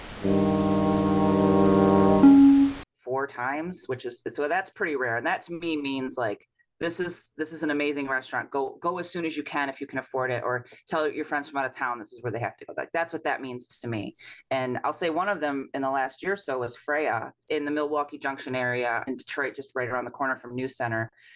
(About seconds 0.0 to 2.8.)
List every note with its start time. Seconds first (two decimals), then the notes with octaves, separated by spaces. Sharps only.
0.23 G2 D#3
2.23 C#4